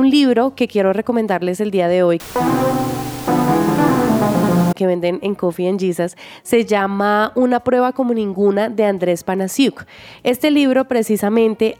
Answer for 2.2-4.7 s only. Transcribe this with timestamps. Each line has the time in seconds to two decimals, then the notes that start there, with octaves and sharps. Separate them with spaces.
2.36 E3 B3
2.47 B2 D3 C4
3.27 D3 F3 B3
3.48 E3 G#3
3.67 D3 F3
3.77 C3 E3 D4
3.88 B2 D3 C4
3.98 B3
4.07 B2 D3 A3
4.21 G#3
4.35 F3
4.43 G#3
4.48 F3